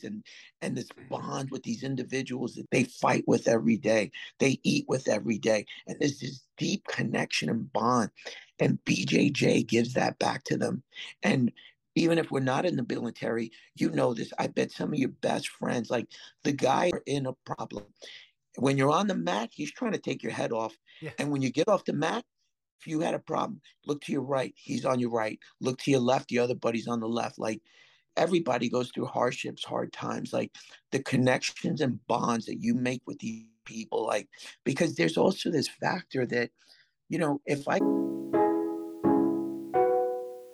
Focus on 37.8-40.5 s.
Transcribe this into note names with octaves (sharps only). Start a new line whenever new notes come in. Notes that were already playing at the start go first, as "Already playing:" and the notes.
Already playing: G#3 C#4 E4 G#4
E4 G#4 D#5
G#3 C#4 E4 G#4
F#4 B4 F#5